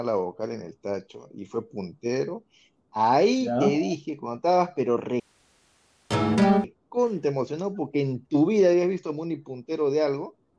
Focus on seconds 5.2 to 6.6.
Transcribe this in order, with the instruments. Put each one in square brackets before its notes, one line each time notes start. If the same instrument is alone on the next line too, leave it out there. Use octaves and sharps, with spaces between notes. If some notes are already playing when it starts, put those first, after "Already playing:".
[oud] D2 G#2 E3
[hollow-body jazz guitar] G3 [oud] G#3 G4